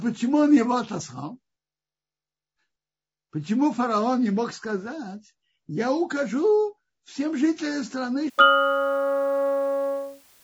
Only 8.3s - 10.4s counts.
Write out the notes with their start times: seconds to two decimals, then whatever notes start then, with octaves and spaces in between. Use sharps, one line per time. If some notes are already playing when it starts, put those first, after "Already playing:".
8.39 C#4 D#6 F6 F#7